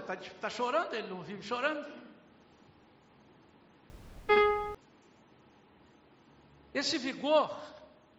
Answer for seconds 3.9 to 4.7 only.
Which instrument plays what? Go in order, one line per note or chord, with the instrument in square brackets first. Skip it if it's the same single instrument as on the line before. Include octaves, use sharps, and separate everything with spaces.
[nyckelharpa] G#4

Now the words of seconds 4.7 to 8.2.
Esse vigor